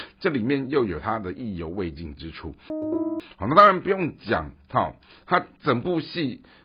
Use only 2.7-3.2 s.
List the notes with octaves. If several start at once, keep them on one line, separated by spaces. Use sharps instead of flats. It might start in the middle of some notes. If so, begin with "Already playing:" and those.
Already playing: D#4
D#4
E4